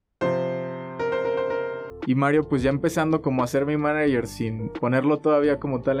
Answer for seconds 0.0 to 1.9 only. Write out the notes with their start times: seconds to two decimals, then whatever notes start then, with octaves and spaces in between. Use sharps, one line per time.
0.21 C3 F3 C5
0.99 A#4
1.12 C5
1.25 A#4
1.37 C5
1.50 A#4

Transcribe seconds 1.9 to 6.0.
Y Mario pues ya empezando como a ser mi manager sin ponerlo todavía como tal